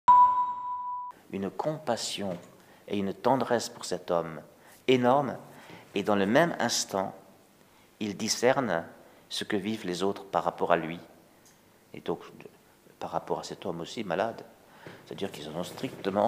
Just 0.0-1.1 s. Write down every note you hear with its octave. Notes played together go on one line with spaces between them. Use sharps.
B5